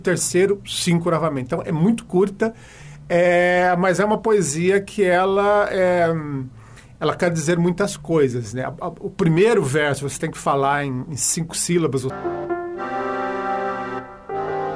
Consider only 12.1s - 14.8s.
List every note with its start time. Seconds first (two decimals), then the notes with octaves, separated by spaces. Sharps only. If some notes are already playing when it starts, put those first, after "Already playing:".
Already playing: F2 D3 G3
12.24 F4
12.50 F4
12.75 B2 G3 C4 G4
14.28 G2 D#3 G#3 C4 G4
14.48 G4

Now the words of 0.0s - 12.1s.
terceiro cinco novamente. Então é muito curta é, mas é uma poesia que ela é, ela quer dizer muitas coisas. Né? O primeiro verso você tem que falar em, em cinco sílabas, ou